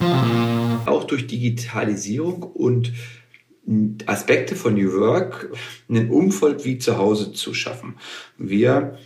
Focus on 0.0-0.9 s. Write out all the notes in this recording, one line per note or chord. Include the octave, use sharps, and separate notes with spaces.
F3
C3
A#2